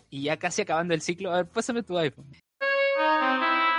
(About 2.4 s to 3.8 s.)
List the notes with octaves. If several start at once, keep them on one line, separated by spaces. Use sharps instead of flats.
C#5
D#4
C4
E4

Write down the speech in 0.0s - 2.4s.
Y ya casi acabando el ciclo, a ver, pásame tu iPhone.